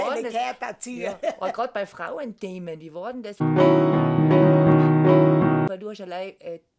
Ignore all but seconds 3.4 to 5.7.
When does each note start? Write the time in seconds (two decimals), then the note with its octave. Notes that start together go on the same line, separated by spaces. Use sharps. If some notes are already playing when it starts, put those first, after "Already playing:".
Already playing: B2 D#3
3.56 F#3 C#4 E4
3.93 B2 D#3
4.18 D#3
4.30 F#3 C#4 E4
4.42 D#3
4.67 B2 D#3
5.04 F#3 C#4 E4
5.41 B2 D#3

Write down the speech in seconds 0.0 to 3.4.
gehört dazu. Ja, aber gerade bei Frauenthemen, wie war denn das?